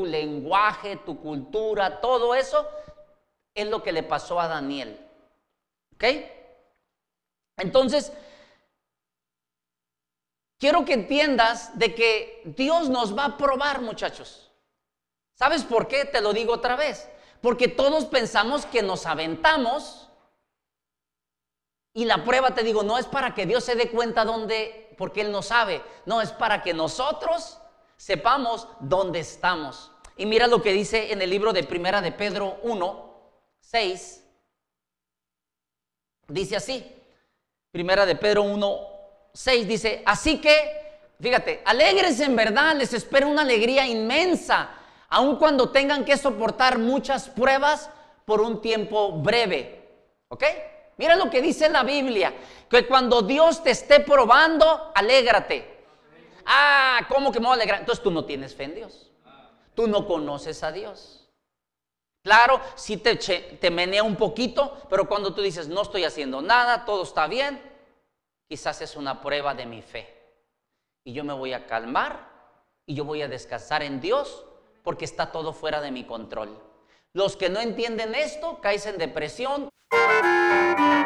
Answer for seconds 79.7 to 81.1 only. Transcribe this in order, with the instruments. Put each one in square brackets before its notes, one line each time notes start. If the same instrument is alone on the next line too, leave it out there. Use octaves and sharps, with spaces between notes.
[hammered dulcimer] G3 F4 G4 [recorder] A#4 [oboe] C6
[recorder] A4 [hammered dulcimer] E5 F#5
[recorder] F4 [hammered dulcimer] A4 F#5 [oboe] G#5
[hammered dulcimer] F#2 G3 A#4
[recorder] D4 [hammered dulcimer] D5 [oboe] B5
[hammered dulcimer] A#4 C#5 A#5